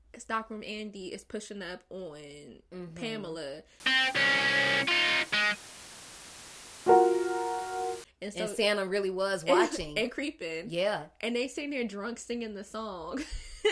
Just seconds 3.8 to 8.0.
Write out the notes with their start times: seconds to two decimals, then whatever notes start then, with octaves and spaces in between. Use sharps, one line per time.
3.87 C4
4.15 C2 C#4
4.88 D#4 F4
5.34 G#3
6.86 F4 F#4 A#4 F#5